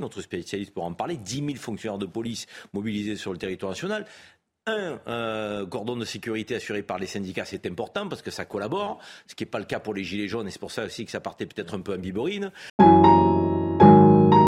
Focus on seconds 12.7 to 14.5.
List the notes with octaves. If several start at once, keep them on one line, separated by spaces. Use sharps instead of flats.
F#2 E3 G#5
A#5
G#2 D#3 F#3 G#5
A#5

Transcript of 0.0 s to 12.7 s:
Notre spécialiste pourra en parler. 10 000 fonctionnaires de police mobilisés sur le territoire national un euh, cordon de sécurité assuré par les syndicats, c'est important parce que ça collabore, ce qui n'est pas le cas pour les gilets jaunes, et c'est pour ça aussi que ça partait peut-être un peu en biborine